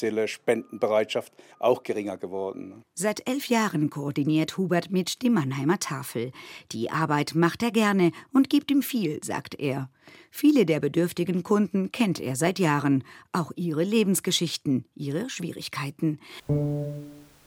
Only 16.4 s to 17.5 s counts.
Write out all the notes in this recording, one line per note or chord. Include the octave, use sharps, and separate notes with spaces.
D3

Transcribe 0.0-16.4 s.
finanzielle Spendenbereitschaft auch geringer geworden. Seit elf Jahren koordiniert Hubert mit die Mannheimer Tafel. Die Arbeit macht er gerne und gibt ihm viel, sagt er. Viele der bedürftigen Kunden kennt er seit Jahren, auch ihre Lebensgeschichten, ihre Schwierigkeiten.